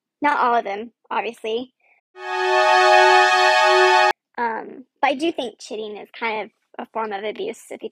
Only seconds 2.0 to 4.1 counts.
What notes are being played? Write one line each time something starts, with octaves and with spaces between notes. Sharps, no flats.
F#4 D#5 G#5 A5